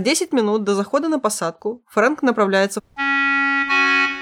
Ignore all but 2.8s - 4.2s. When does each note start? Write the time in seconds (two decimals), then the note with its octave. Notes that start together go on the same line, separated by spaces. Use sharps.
2.98 C#4
3.69 C#4 F#4 G#5